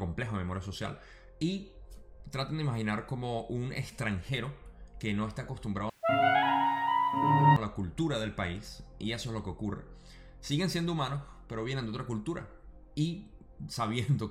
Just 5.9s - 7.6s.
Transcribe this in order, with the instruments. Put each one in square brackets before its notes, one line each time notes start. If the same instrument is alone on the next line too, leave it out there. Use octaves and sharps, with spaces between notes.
[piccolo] E5
[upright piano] C#3 [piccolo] F5
[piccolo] F#5
G#5
B5
A#5
A#5
B5
[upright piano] C#3 [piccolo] A#5
[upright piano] D3
C#3
D3